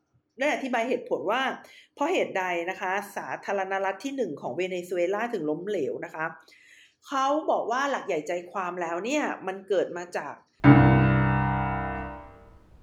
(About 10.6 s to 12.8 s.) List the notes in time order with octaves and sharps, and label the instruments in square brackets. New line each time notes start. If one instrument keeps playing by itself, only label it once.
[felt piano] C2 G2